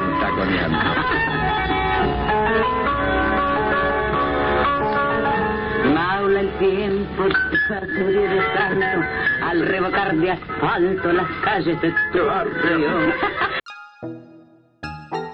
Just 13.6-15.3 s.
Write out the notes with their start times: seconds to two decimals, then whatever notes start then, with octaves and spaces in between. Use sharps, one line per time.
13.66 G#5 D#6 F6
14.03 B2 E3
14.83 D#2 G#5 D#6 F6 E7
15.11 E3 B3 G4 A4 F6 A#6